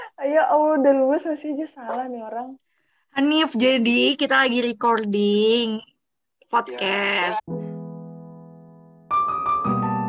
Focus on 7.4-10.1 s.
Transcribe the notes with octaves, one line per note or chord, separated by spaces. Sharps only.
E3 G#3 B3
D6
D#6
D6
B2 G3 A#3 D#6
A5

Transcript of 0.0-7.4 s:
Ayo Allah udah lulus masih aja salah nih orang. Hanif, jadi kita lagi recording podcast.